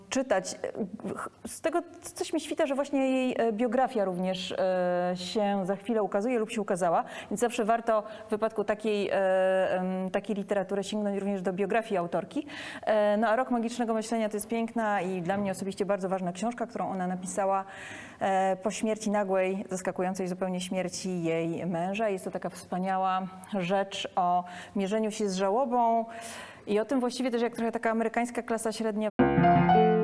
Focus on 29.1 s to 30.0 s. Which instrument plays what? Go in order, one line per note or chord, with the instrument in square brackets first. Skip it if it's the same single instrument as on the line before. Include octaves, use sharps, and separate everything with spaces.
[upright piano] C#2
F3
F5
F3
F#5
A3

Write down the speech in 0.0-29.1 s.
czytać. Z tego coś mi świta, że właśnie jej biografia również się za chwilę ukazuje lub się ukazała, więc zawsze warto w wypadku takiej, takiej literatury sięgnąć również do biografii autorki. No a Rok Magicznego Myślenia to jest piękna i dla mnie osobiście bardzo ważna książka, którą ona napisała e, po śmierci nagłej, zaskakującej zupełnie śmierci jej męża. Jest to taka wspaniała rzecz o mierzeniu się z żałobą i o tym właściwie też, jak trochę taka amerykańska klasa średnia,